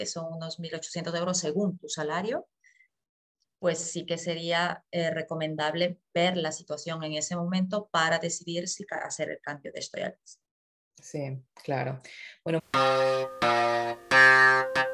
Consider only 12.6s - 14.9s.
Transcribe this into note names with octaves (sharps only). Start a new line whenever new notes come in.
C3
A#2
C3
C3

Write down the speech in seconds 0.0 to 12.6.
son unos 1.800 euros según tu salario, pues sí que sería eh, recomendable ver la situación en ese momento para decidir si hacer el cambio de ya. Sí, claro. Bueno,